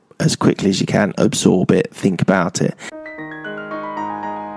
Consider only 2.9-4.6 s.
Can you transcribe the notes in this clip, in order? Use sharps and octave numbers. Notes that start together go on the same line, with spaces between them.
D#4
B6
D#3 A#6
G#6
G#3 F#6
F6
D#4 C#6
B5
G#2 A#5
G#5
G#3 A#5
G#5